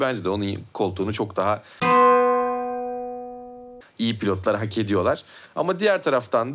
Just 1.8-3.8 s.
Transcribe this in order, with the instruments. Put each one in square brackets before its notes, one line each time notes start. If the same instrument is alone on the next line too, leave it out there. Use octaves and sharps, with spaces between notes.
[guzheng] B3 B4 C5